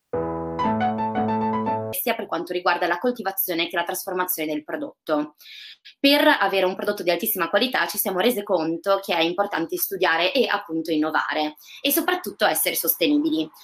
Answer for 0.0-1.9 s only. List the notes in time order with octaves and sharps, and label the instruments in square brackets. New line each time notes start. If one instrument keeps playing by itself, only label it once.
[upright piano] E2 E3 B3
B5
A2 A3 A5
F#5
A5
A2 A3 F#5
A5
A5
B5
A2 A3 A5